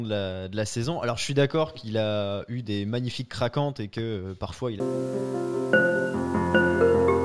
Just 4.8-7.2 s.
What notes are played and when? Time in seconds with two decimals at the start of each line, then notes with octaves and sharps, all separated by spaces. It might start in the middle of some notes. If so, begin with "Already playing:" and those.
Already playing: C3 G3 C4 F4
4.93 C4
5.13 G3
5.34 F4
5.53 C3
5.73 F3 C5
5.94 C3
6.14 F2
6.34 F2
6.54 F3 C5
6.74 C3
6.81 A#4
6.94 F2
7.08 G4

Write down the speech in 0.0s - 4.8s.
de la, de la saison. Alors, je suis d'accord qu'il a eu des magnifiques craquantes et que euh, parfois il